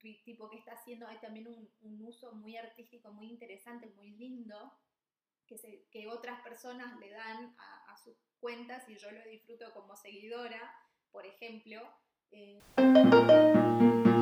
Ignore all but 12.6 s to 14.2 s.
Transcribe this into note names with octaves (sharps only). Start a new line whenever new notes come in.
C4 C5
D#5
A#2
A#4
D#4 D#5
A#2
A#3
A#2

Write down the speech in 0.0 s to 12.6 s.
tipo que está haciendo. Hay también un, uso muy artístico, muy interesante, muy lindo, que, se, que otras personas le dan a, a sus cuentas y yo lo disfruto como seguidora, por ejemplo.